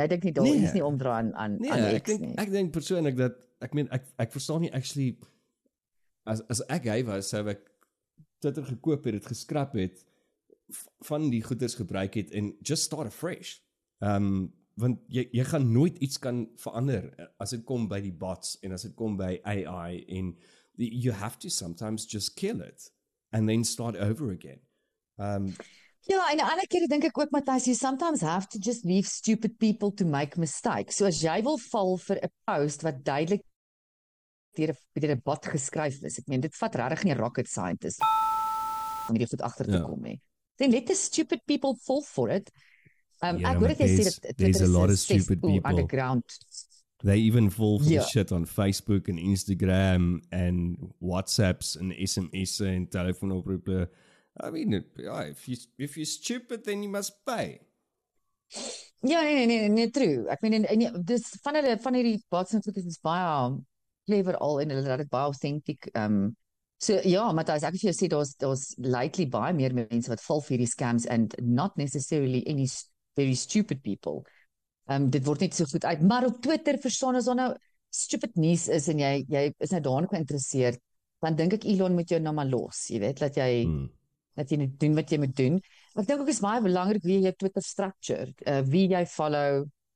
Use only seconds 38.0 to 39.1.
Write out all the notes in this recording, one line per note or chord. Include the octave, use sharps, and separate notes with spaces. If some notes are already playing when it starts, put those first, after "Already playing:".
A5 E6